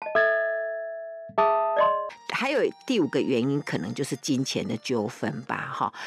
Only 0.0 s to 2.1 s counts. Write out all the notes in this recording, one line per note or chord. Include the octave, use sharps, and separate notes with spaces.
D#5 A5
A4 E5 G#6 A6
G#4 E5 A5 D#6
D5 D#5 C6